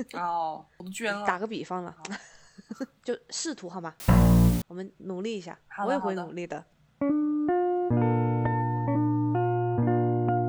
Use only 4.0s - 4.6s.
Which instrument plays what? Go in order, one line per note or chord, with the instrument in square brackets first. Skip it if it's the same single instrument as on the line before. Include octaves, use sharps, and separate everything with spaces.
[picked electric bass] A#1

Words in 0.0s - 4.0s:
哦，我们捐了。打个比方了，就试图好吗？